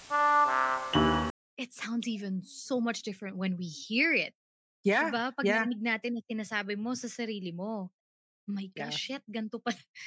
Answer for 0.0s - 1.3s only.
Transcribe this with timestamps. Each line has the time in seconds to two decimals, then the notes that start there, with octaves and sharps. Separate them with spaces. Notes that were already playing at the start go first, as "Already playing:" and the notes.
0.11 D4
0.47 C3
0.93 D#2 E3 F#7